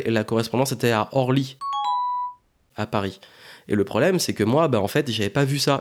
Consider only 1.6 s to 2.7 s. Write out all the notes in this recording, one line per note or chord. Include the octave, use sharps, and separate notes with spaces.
C#6
G#5
B5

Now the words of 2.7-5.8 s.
à Paris. Et le problème, c'est que moi, bah, en fait, j'avais pas vu ça.